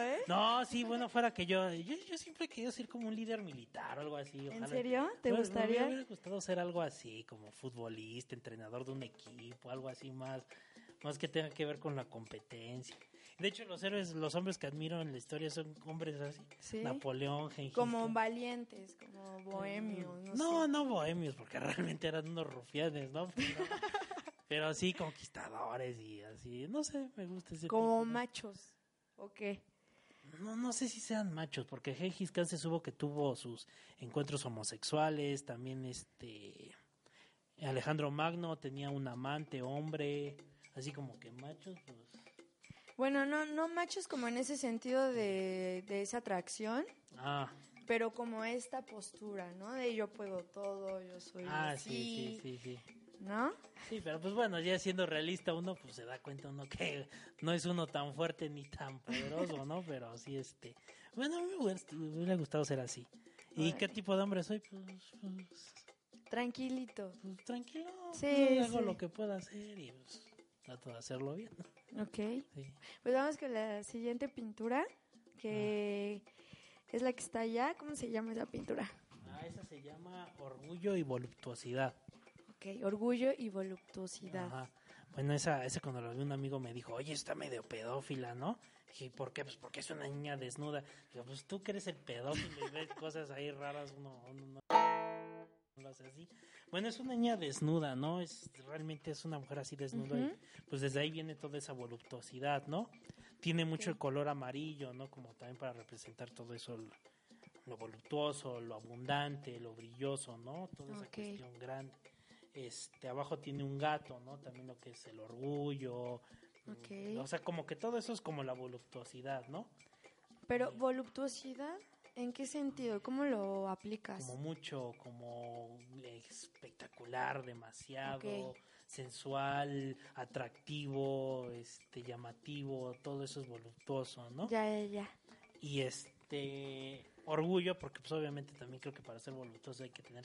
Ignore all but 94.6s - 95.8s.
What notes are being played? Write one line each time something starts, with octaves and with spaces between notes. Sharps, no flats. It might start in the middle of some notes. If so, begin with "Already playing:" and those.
E3 A3 A#5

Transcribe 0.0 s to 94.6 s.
¿eh? No, sí, bueno, fuera que yo, yo, yo siempre he querido ser como un líder militar o algo así. ojalá. serio? ¿Te Bueno, gustaría? Me hubiera gustado ser algo así, como futbolista, entrenador de un equipo, algo así más, más que tenga que ver con la competencia. De hecho, los héroes, los hombres que admiro en la historia son hombres así. Sí. Napoleón, Gengis Como valientes, como bohemios. No, No, sé. no bohemios, porque realmente eran unos rufianes, ¿no? Pero, pero sí conquistadores y así. No sé, me gusta ese Como tipo, ¿no? machos. ¿O qué? no, no sé si sean machos, porque Gengis Khan se supo que tuvo sus encuentros homosexuales, también este Alejandro Magno tenía un amante hombre, así como que machos, pues Bueno, no, no machos como en ese sentido de, de esa atracción, ah, pero como esta postura, ¿no? De yo puedo todo, yo soy ah, así, sí, sí, sí, sí. ¿no? Sí, pero pues bueno, ya siendo realista uno pues se da cuenta uno que no es uno tan fuerte ni tan poderoso, ¿no? Pero sí este, bueno, a mí me hubiera, gustado ser así. ¿Y Órale. qué tipo de hombre soy? Pues, pues, Tranquilito. pues, tranquilo, Sí, pues, hago sí. lo que pueda hacer y pues trato de hacerlo bien. Ok. Sí. Pues vamos con la siguiente pintura, que es la que está allá. ¿Cómo se llama esa pintura? Ah, esa se llama Orgullo y Voluptuosidad. Ok, orgullo y voluptuosidad. Ajá. Bueno, esa, esa cuando lo vi un amigo me dijo, oye, está medio pedófila, ¿no? Dije, ¿por qué? Pues porque es una niña desnuda. Digo, pues tú que eres el pedófilo y ves cosas ahí raras, uno, uno no